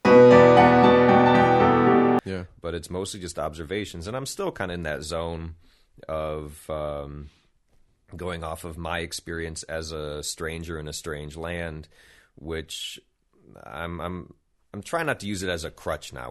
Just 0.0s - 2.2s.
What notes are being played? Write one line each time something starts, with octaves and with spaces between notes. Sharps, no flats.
B2 B4
E2 D5
E2 F#5
B2 A5
B2 G5
A5
E2 G5
E2 A4
B2 G4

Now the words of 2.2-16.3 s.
Yeah. but it's mostly just observations, and I'm still kind of in that zone of. Um, going off of my experience as a stranger in a strange land, which I'm I'm I'm trying not to use it as a crutch now.